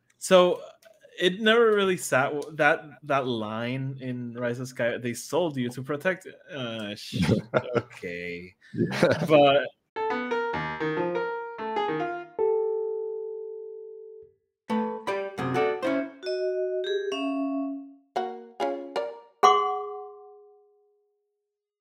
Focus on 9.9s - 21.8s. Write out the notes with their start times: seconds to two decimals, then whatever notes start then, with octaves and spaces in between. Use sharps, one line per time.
9.96 A4
10.10 B3
10.31 A#4
10.53 D#2
10.80 D#3
10.97 F3
11.15 A#4
11.58 A3
11.76 G#4
11.88 D#3
12.00 F4
12.39 G4 A4
14.70 A3 B4
15.07 G4 D5 B5
15.38 F#2 C3 G#4
15.54 F#4 A4 D5
15.83 C#4 E4 C5
16.23 F#4 D#5
16.84 G4 G#4
17.12 C#4 E5 F5
18.16 A#3 F#4
18.60 C#4 F4 G#4
18.96 A#4 D5
19.43 G#4 F#5 C6 D6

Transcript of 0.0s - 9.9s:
so it never really sat that that line in Rise of Sky. They sold you to protect. Uh, sh- okay. but